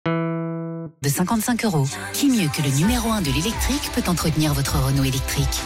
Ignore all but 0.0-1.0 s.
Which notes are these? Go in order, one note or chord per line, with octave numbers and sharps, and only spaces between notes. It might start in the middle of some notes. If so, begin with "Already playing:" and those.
E3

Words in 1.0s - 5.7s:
de 55 euros. Qui mieux que le numéro 1 de l'électrique peut entretenir votre Renault électrique?